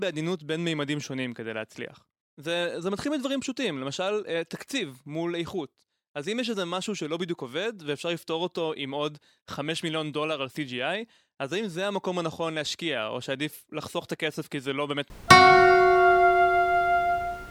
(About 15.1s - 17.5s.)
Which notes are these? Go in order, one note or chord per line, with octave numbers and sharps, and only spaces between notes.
F#4 F5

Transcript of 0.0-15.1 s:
בעדינות בין מימדים שונים כדי להצליח. זה, זה מתחיל מדברים פשוטים, למשל אה, תקציב מול איכות. אז אם יש איזה משהו שלא בדיוק עובד, ואפשר לפתור אותו עם עוד 5 מיליון דולר על CGI, אז האם זה המקום הנכון להשקיע, או שעדיף לחסוך את הכסף כי זה לא באמת